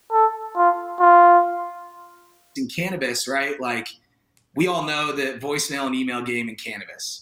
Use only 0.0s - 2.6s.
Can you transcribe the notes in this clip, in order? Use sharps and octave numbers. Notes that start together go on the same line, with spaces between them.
A4
F4
F4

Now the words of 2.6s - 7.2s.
in cannabis, right? Like, we all know the voicemail and email game in cannabis,